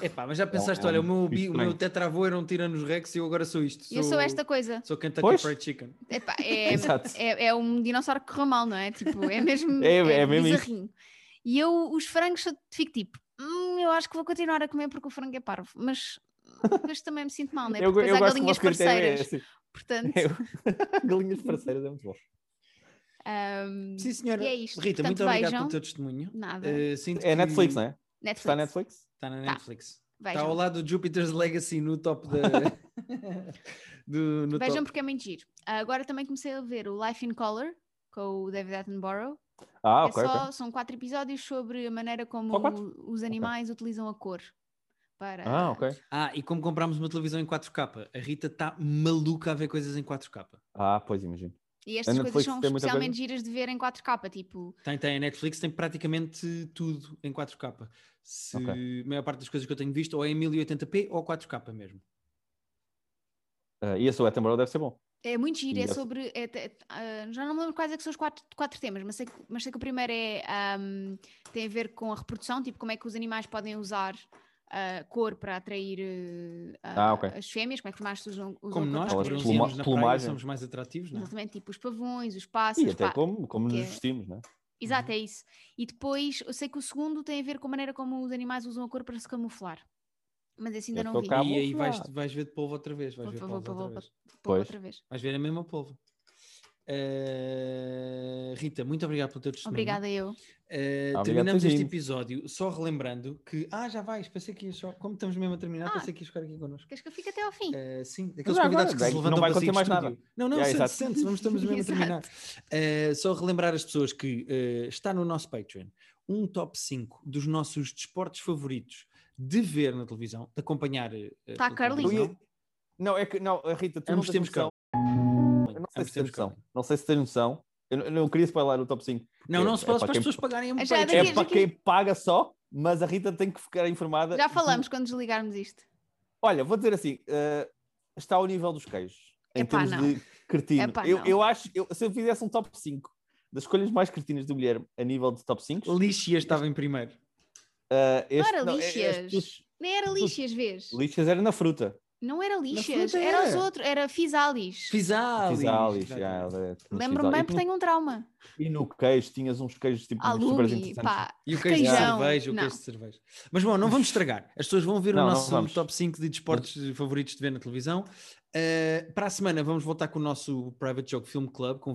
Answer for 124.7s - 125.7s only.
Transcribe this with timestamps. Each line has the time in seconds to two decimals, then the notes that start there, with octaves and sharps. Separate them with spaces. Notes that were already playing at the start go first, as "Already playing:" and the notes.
124.94 B2 G#5
125.16 B2
125.37 D4